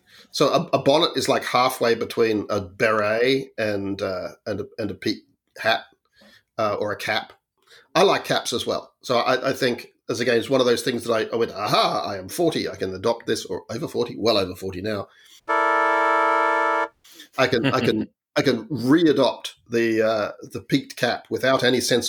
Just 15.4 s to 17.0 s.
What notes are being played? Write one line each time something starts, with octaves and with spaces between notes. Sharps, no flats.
E4 A4 A#4 D5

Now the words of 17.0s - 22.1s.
I can I can I can re-adopt the uh, the peaked cap without any sense